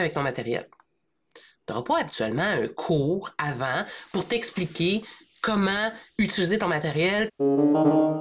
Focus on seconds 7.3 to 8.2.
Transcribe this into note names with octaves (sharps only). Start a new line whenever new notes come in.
C#3
D3
D#3
D3
D#3